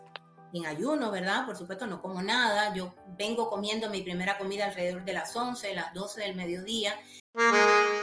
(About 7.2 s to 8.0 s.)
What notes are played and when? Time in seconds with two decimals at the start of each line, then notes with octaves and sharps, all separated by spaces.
7.38 A#3
7.52 G#3
7.66 G#3